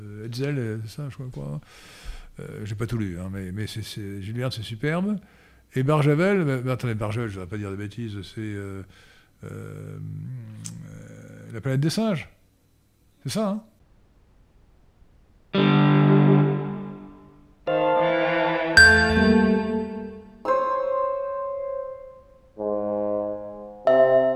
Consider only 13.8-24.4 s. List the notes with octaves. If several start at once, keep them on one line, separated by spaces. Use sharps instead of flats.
D3 G3
D#3 C5 F5 A5
E3
E2 A3 F5 G6 A6
G3 A#3
C5 C#5 D#6 E6
G#2
C3 E5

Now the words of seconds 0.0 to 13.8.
Hetzel, ça, je crois quoi. J'ai pas tout lu, hein, mais, mais Jules Verne, c'est superbe. Et Barjavel, attendez, Barjavel, je ne vais pas dire de bêtises, c'est euh, euh, euh, La planète des singes. C'est ça, hein?